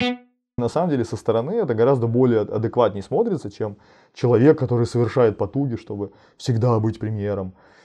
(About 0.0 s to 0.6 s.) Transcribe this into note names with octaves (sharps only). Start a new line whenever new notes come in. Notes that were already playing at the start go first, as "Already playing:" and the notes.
B3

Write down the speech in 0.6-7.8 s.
на самом деле со стороны это гораздо более адекватнее смотрится, чем человек, который совершает потуги, чтобы всегда быть премьером.